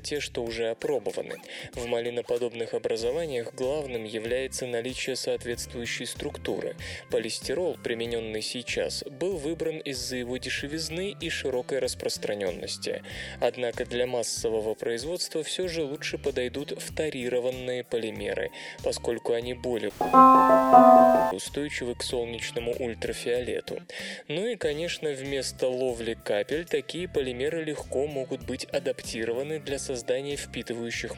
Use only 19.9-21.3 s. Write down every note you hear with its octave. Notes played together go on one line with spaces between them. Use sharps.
G#5
C4
A5
E5
B3
C5
A5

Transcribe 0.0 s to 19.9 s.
те, что уже опробованы. В малиноподобных образованиях главным является наличие соответствующей структуры. Полистирол, примененный примененный сейчас, был выбран из-за его дешевизны и широкой распространенности. Однако для массового производства все же лучше подойдут вторированные полимеры, поскольку они более